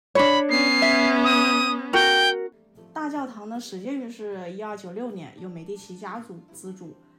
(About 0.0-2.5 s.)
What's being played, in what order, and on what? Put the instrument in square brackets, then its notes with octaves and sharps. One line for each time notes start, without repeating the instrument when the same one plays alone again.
[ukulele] D4 C#5 [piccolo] B5
[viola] B3 C#4 [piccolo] C7
[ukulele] E5
[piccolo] D#6
[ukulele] F#4 A#4 [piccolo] G5